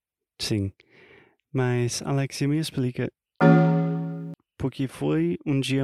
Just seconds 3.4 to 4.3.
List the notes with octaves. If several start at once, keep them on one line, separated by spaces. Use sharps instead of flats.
E3 A#3 C#4 F4 G#4 C#5